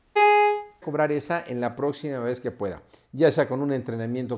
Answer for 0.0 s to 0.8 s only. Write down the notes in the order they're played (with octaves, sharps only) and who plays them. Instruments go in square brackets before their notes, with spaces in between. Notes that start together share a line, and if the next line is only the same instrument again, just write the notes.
[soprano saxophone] G#4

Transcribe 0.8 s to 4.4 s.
cobrar esa en la próxima vez que pueda. Ya sea con un entrenamiento